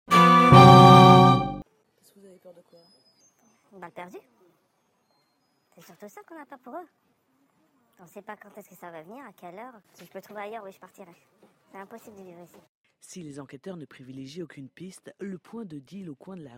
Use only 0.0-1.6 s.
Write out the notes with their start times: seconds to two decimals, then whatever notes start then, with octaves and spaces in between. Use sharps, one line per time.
0.11 F3 B3 D6
0.52 G1 C3 F#3 G5